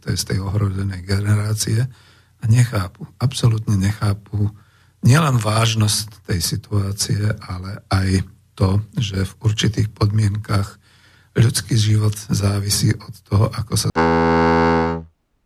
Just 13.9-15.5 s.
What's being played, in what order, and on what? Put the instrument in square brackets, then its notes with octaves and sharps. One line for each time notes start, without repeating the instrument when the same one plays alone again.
[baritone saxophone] E2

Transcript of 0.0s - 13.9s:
to je z tej ohrozenej generácie a nechápu, absolútne nechápu nielen vážnosť tej situácie, ale aj to, že v určitých podmienkach ľudský život závisí od toho, ako sa